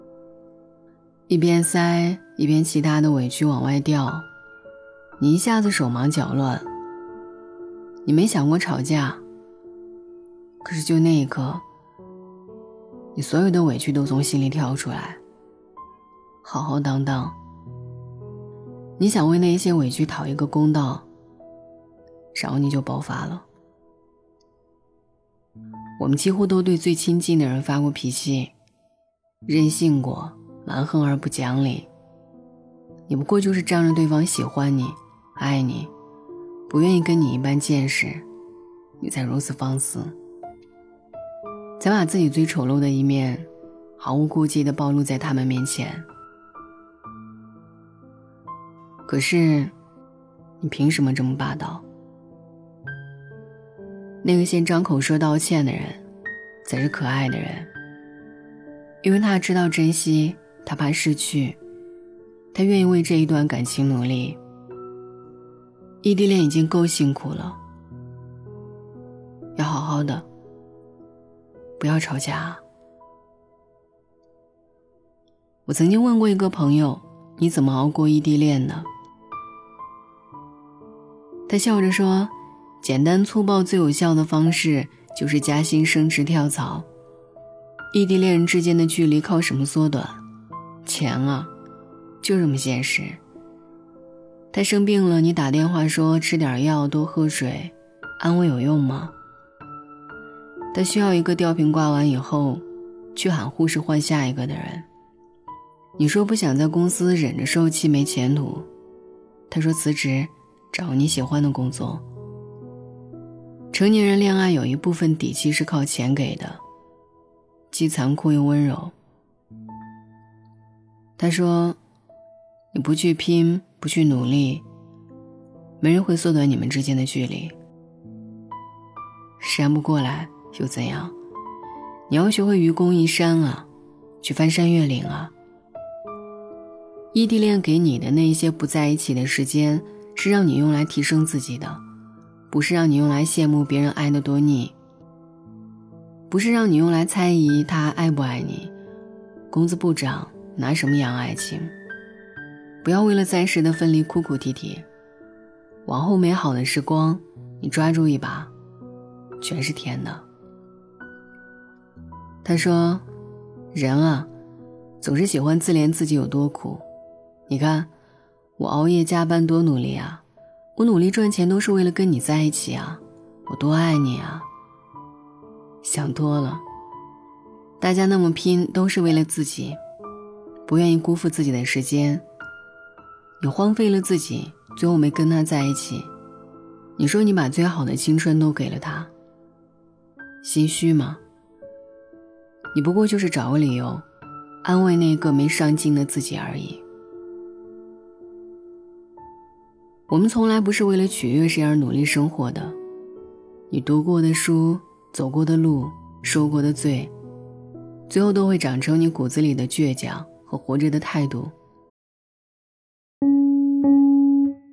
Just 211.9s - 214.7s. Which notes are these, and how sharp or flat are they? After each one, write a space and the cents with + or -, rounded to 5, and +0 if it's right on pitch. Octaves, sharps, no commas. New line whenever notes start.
C#4 +15
C#4 +10